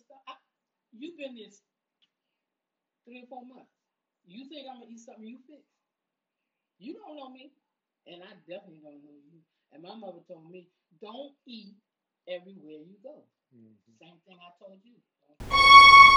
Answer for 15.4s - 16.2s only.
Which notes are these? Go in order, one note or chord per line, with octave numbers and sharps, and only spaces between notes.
C#6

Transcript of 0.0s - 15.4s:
stuff. I, you've been this three or four months. You think I'm gonna eat something you fix? You don't know me, and I definitely don't know you. And my mother told me, don't eat everywhere you go. Mhm. Same thing I told you. Don't